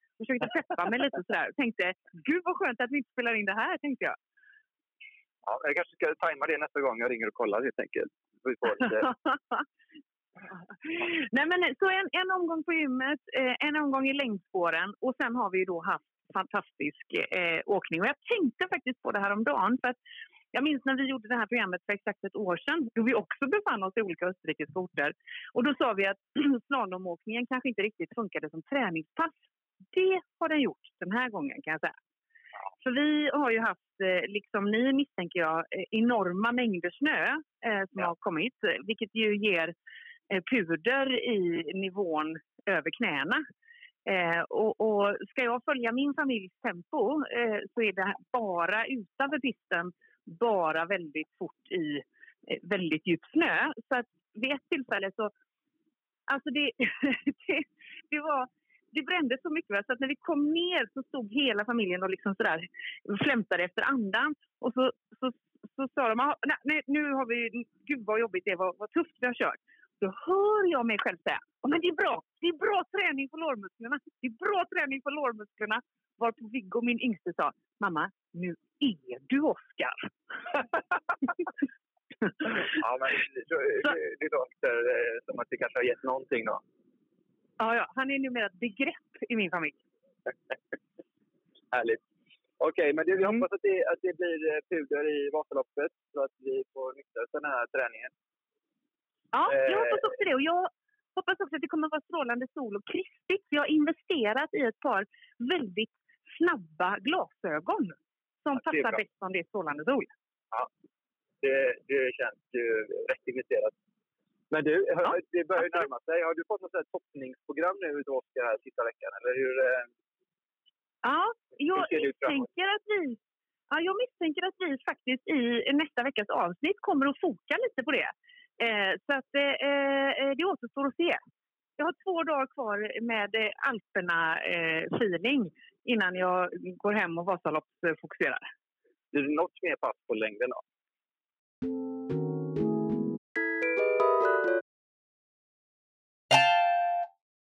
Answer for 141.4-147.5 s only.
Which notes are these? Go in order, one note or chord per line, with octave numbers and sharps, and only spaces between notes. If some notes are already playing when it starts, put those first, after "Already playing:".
C4 A4
D#3 C#4 F#4 A#4
A3 E4 G#4
G#3 B3
E4 A4 G#6 B6
B4 D7
G4 G#4 B4 D#5
G4 A#4 E5 B5 D#6
F#4 A4 D5 F#6
F4 C#5
F5 G5 A5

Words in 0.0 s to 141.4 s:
Försökte peppa mig lite sådär. Tänkte, gud vad skönt att vi inte spelar in det här, tänkte jag. Ja, jag kanske ska tajma det nästa gång jag ringer och kollar helt enkelt. Nej, men, så en, en omgång på gymmet, eh, en omgång i längdspåren och sen har vi då haft fantastisk eh, åkning. Och jag tänkte faktiskt på det här om dagen för att jag minns när vi gjorde det här programmet för exakt ett år sedan då vi också befann oss i olika österrikiska orter. Och då sa vi att slalomåkningen kanske inte riktigt funkade som träningspass. Det har den gjort den här gången kan jag säga. För vi har ju haft, eh, liksom ni misstänker jag, eh, enorma mängder snö eh, som ja. har kommit. Vilket ju ger eh, puder i nivån över knäna. Eh, och, och, ska jag följa min familjs tempo eh, så är det bara utanför pisten bara väldigt fort i väldigt djup snö. Så att vid ett tillfälle så... Alltså det, det, det var det brände så mycket så att när vi kom ner så stod hela familjen och liksom sådär flämtade efter andan. Och så, så, så sa de, ah, nej, nu har vi, gud vad jobbigt det var, vad tufft vi har kört. Då hör jag mig själv säga, men det är bra, det är bra träning på lårmusklerna, det är bra träning på lårmusklerna. Varpå Viggo, min yngste, sa, mamma, nu är du Oskar. ja, men det, det låter eh, som att det kanske har gett någonting då. Ja, ja, han är numera ett begrepp i min familj. Härligt. Okej, okay, men det, vi hoppas att det, att det blir eh, puder i Vasaloppet så att vi får nytta av den här träningen. Ja, jag eh, hoppas också det. Och jag hoppas också att det kommer att vara strålande sol och krispigt. Jag har investerat i ett par väldigt snabba glasögon som ja, passar bäst om det är strålande sol. Ja, det, det känns ju rätt investerat. Men du, ja. det börjar ju närma sig. Har du fått något toppningsprogram nu utav Oskar här sista veckan? Eller hur, eh, ja, jag misstänker att vi Ja, jag misstänker att vi faktiskt i nästa veckas avsnitt kommer att foka lite på det. Eh, så att eh, eh det återstår att se. Jag har två dagar kvar med Alperna-feeling eh, innan jag går hem och Vasaloppsfokuserar. Blir det något mer pass på längden då?